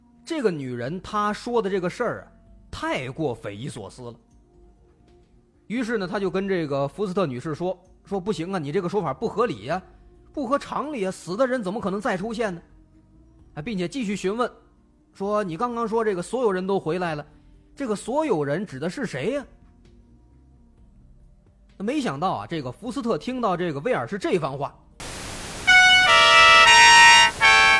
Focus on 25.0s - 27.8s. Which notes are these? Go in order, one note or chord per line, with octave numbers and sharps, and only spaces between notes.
F#5
A#4 D5 E5
A3 A#5
A3 A4 C#5 G5